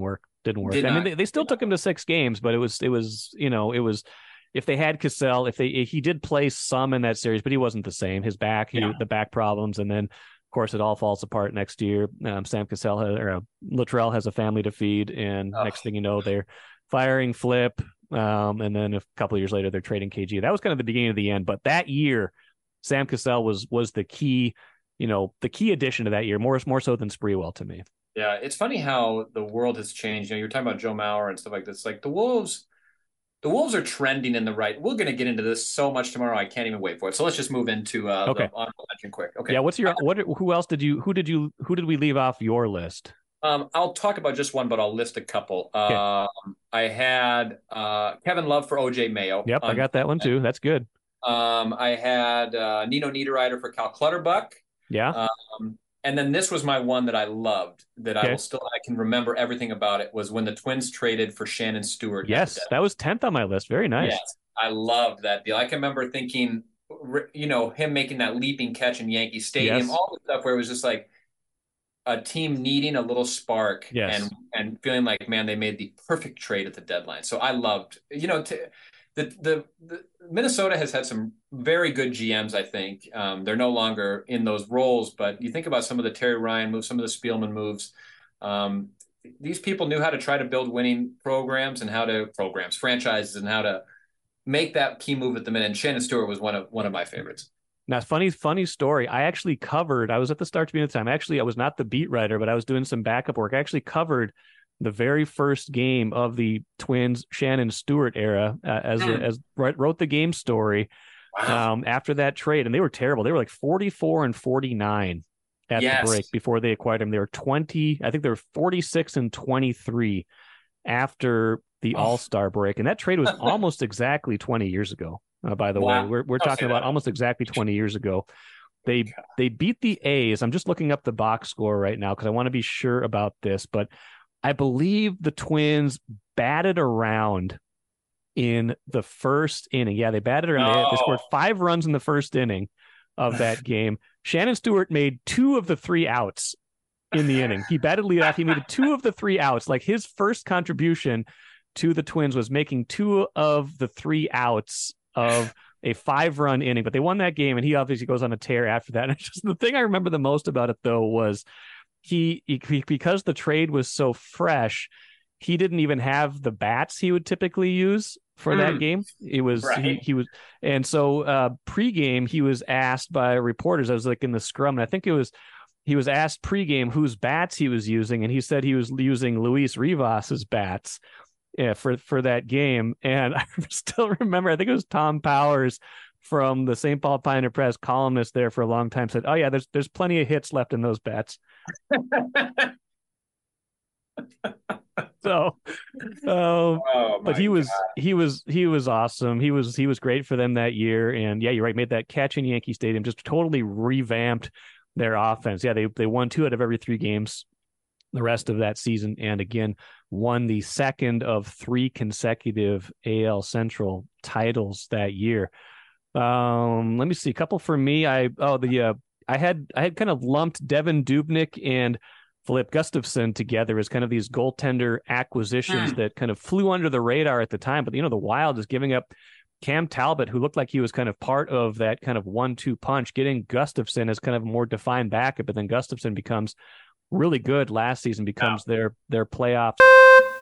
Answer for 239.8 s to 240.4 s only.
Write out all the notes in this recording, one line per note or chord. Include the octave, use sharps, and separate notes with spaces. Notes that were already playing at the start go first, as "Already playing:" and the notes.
Already playing: C5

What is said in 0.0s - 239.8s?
work. Didn't work. Did I mean, they, they still took him to six games, but it was it was you know it was if they had Cassell, if they he did play some in that series, but he wasn't the same. His back, he, yeah. the back problems, and then of course it all falls apart next year. Um, Sam Cassell has, or uh, Latrell has a family to feed, and next thing you know, they're firing Flip, um, and then a couple years later they're trading KG. That was kind of the beginning of the end. But that year, Sam Cassell was was the key you know, the key addition to that year, more more so than Sprewell to me. Yeah, it's funny how the world has changed. You know, you're talking about Joe Mauer and stuff like this. Like the Wolves, the Wolves are trending in the right. We're going to get into this so much tomorrow. I can't even wait for it. So let's just move into uh, okay. the honorable mention quick. Okay. Yeah. What's your what? Who else did you? Who did you? Who did we leave off your list? Um, I'll talk about just one, but I'll list a couple. Okay. Um, I had uh, Kevin Love for OJ Mayo. Yep, I got that one too. That's good. Um, I had uh, Nino Niederreiter for Cal Clutterbuck. Yeah. Um, and then this was my one that I loved that okay. I will still I can remember everything about it was when the Twins traded for Shannon Stewart. Yes, that was tenth on my list. Very nice. Yes, I loved that deal. I can remember thinking, you know, him making that leaping catch in Yankee Stadium, yes. all the stuff where it was just like a team needing a little spark yes. and and feeling like man they made the perfect trade at the deadline. So I loved, you know, to the, the, the Minnesota has had some very good GMs. I think um, they're no longer in those roles, but you think about some of the Terry Ryan moves, some of the Spielman moves. Um, these people knew how to try to build winning programs and how to programs, franchises, and how to make that key move at the minute. And Shannon Stewart was one of one of my favorites. Now, funny, funny story. I actually covered. I was at the Star Tribune the time. Actually, I was not the beat writer, but I was doing some backup work. I actually covered the very first game of the Twins Shannon Stewart era, uh, as mm. as wrote the game story. Wow. Um, after that trade, and they were terrible. They were like forty four and forty nine at yes. the break before they acquired him. They were twenty. I think they were forty six and twenty three after the oh. All Star break, and that trade was almost exactly twenty years ago. Uh, by the wow. way, we're we're talking about that. almost exactly twenty years ago. They God. they beat the A's. I'm just looking up the box score right now because I want to be sure about this, but I believe the Twins batted around in the first inning. Yeah, they batted around. Oh. They, they scored five runs in the first inning of that game. Shannon Stewart made two of the three outs in the inning. He batted leadoff. He made two of the three outs. Like his first contribution to the Twins was making two of the three outs of a five run inning, but they won that game, and he obviously goes on a tear after that. And just the thing I remember the most about it though was he, he because the trade was so fresh, he didn't even have the bats he would typically use for mm. that hmm. game. It was right. he, he, was, and so uh, pregame he was asked by reporters. I was like in the scrum, and I think it was he was asked pregame whose bats he was using, and he said he was using Luis Rivas's bats yeah, for for that game. And I still remember, I think it was Tom Powers from the St. Paul Pioneer Press columnist there for a long time said, "Oh yeah, there's there's plenty of hits left in those bats." so, um, oh, but he was God. he was he was awesome. He was he was great for them that year. And yeah, you're right. Made that catch in Yankee Stadium, just totally revamped their offense. Yeah, they they won two out of every three games the rest of that season, and again won the second of three consecutive AL Central titles that year. Um, let me see a couple for me. I oh the uh, I had I had kind of lumped Devan Dubnyk and Filip Gustavsson together as kind of these goaltender acquisitions mm. that kind of flew under the radar at the time. But you know, the Wild is giving up Cam Talbot, who looked like he was kind of part of that kind of one-two punch, getting Gustavsson as kind of a more defined backup, but then Gustavsson becomes really good last season, becomes yeah. their their playoff